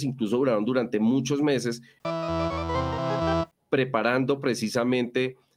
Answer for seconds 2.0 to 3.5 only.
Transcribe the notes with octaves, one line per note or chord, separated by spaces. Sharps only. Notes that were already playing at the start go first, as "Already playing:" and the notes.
E3 D5
D#5
E2
D5
E2 C#5
D5
B4
C3 C5
A#4
E3
G#4
E2
G4